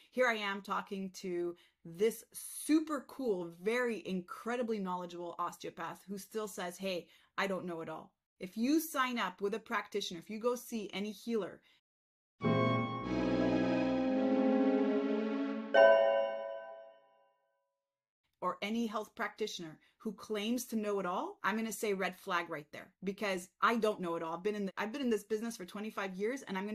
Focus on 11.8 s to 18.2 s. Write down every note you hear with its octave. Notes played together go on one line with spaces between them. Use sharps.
A#2 E3 G#3 C4 C#6
B1 C4 D#4 E4 G#5
G#3 A3 C#4
C#5 E5 G5 B5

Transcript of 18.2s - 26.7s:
or any health practitioner who claims to know it all, I'm going to say red flag right there because I don't know it all. I've been in the, I've been in this business for 25 years and I'm going